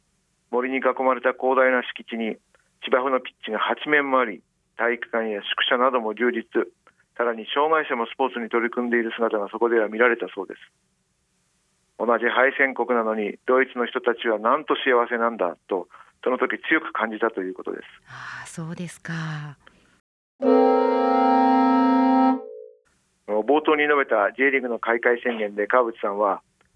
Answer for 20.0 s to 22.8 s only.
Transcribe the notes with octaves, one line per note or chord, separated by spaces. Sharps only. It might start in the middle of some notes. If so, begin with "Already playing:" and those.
A#3 C4 A4 B4 C#5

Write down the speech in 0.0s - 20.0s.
森に囲まれた広大な敷地に 芝生のピッチが8面もあり 体育館や宿舎なども充実。さらに障害者もスポーツに取り組んでいる姿がそこでは見られたそうです。同じ敗戦国なのにドイツの人たちはなんと幸せなんだとその時強く感じたということです。ああそうですか。